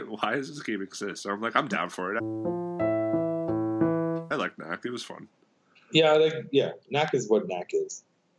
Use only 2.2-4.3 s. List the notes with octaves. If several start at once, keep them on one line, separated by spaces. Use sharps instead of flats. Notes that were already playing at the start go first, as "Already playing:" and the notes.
Already playing: A2
F3
A2 E5
E3
A2
E3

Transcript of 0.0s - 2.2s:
why does this game exist? So I'm like, I'm down for it.